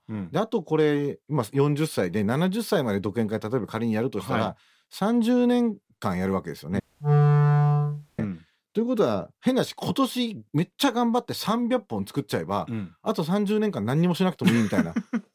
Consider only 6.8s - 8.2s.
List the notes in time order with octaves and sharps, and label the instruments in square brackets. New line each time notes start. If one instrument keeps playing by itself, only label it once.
[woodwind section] D3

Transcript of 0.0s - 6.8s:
うんで、あとこれ、今40歳で70歳まで独演会例えば仮にやるとしたら、はい 30年間やるわけですよね。